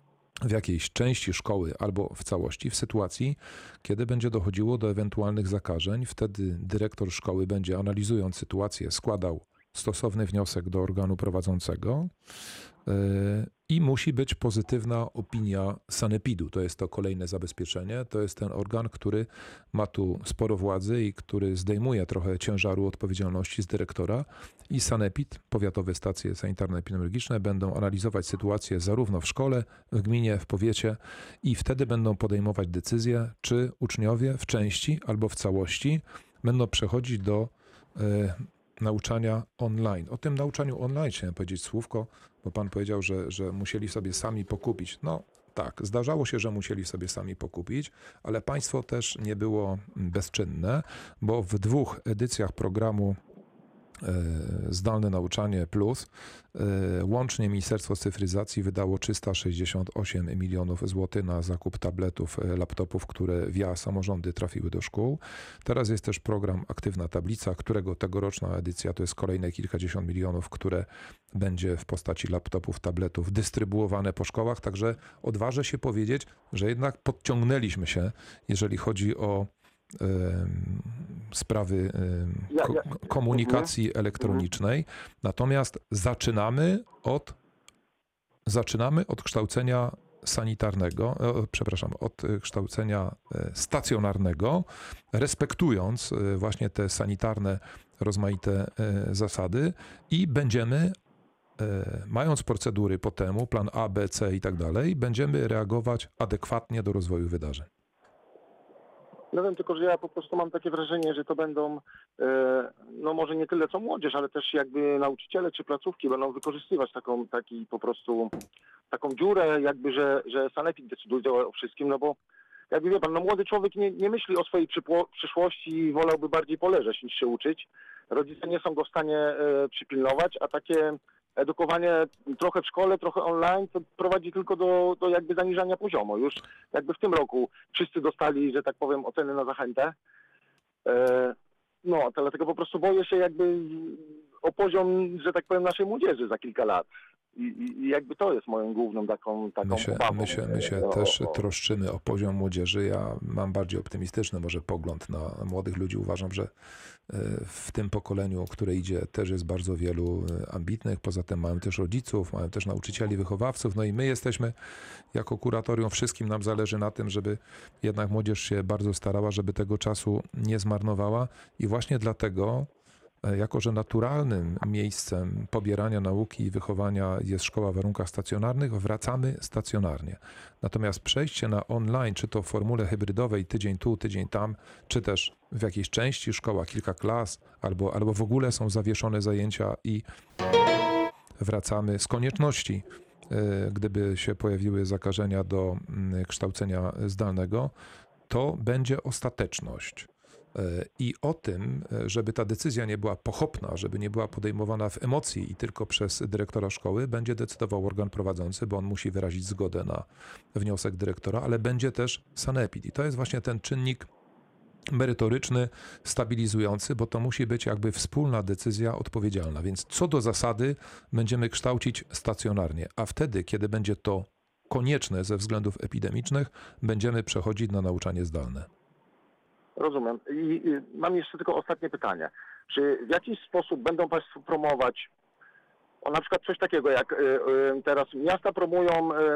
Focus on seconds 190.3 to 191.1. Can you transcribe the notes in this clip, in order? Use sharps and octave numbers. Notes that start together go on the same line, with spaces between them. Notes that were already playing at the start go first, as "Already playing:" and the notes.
F#2
A#4
E4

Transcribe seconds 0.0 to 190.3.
w jakiejś części szkoły albo w całości, w sytuacji, kiedy będzie dochodziło do ewentualnych zakażeń. Wtedy dyrektor szkoły będzie analizując sytuację składał stosowny wniosek do organu prowadzącego e, i musi być pozytywna opinia sanepidu. To jest to kolejne zabezpieczenie. To jest ten organ, który ma tu sporo władzy i który zdejmuje trochę ciężaru odpowiedzialności z dyrektora. I sanepid, powiatowe stacje sanitarno-epidemiologiczne będą analizować sytuację zarówno w szkole, w gminie, w powiecie i wtedy będą podejmować decyzję, czy uczniowie w części albo w całości będą przechodzić do e, nauczania online. O tym nauczaniu online chciałem powiedzieć słówko, bo pan powiedział, że, że musieli sobie sami pokupić. No tak, zdarzało się, że musieli sobie sami pokupić, ale państwo też nie było bezczynne, bo w dwóch edycjach programu zdalne nauczanie plus. E, łącznie Ministerstwo Cyfryzacji wydało 368 milionów złotych na zakup tabletów, e, laptopów, które via samorządy trafiły do szkół. Teraz jest też program Aktywna Tablica, którego tegoroczna edycja to jest kolejne kilkadziesiąt milionów, które będzie w postaci laptopów, tabletów dystrybuowane po szkołach. Także odważę się powiedzieć, że jednak podciągnęliśmy się, jeżeli chodzi o sprawy komunikacji elektronicznej. Natomiast zaczynamy od zaczynamy od kształcenia sanitarnego, e, przepraszam, od kształcenia e, stacjonarnego, respektując e, właśnie te sanitarne rozmaite zasady i będziemy mając procedury po temu, plan A, B, C i tak dalej, będziemy reagować adekwatnie do rozwoju wydarzeń. No wiem tylko, że ja po prostu mam takie wrażenie, że to będą, e, no może nie tyle co młodzież, ale też jakby nauczyciele czy placówki będą wykorzystywać taką, taki po prostu, taką dziurę jakby, że, że sanepid decyduje o wszystkim, no bo jakby wie pan, no młody człowiek nie, nie myśli o swojej przyszłości i wolałby bardziej poleżeć niż się uczyć. Rodzice nie są go w stanie e, przypilnować, a takie edukowanie trochę w szkole, trochę online, prowadzi tylko do, do jakby zaniżania poziomu. Już jakby w tym roku wszyscy dostali, że tak powiem, oceny na zachętę. E, no, dlatego po prostu boję się jakby o poziom, że tak powiem, naszej młodzieży za kilka lat. I, I, jakby to jest moją główną taką, taką my się, obawą. My się, my się o, też o, troszczymy o poziom młodzieży. Ja mam bardziej optymistyczny może pogląd na młodych ludzi. Uważam, że e, w tym pokoleniu, które idzie, też jest bardzo wielu e, ambitnych. Poza tym mają też rodziców, mają też nauczycieli, wychowawców. No i my jesteśmy jako kuratorium, wszystkim nam zależy na tym, żeby jednak młodzież się bardzo starała, żeby tego czasu nie zmarnowała. I właśnie dlatego jako że naturalnym miejscem pobierania nauki i wychowania jest szkoła w warunkach stacjonarnych, wracamy stacjonarnie. Natomiast przejście na online, czy to w formule hybrydowej tydzień tu, tydzień tam, czy też w jakiejś części szkoła, kilka klas, albo, albo w ogóle są zawieszone zajęcia i